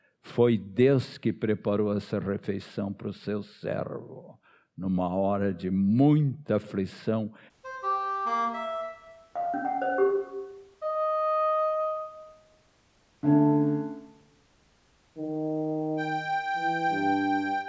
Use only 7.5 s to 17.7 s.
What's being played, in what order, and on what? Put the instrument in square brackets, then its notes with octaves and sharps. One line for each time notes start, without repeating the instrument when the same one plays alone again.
[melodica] C5
G4
A#3
E5
[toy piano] F5
C#4
F#5
C5
G4
[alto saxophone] D#5
[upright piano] D3 A3 C#4
[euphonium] D#3
[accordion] G5
[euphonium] E3
G2